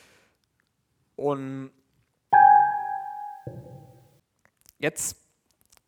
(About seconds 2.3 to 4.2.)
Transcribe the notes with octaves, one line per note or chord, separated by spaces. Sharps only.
G5 G#5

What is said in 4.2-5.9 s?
jetzt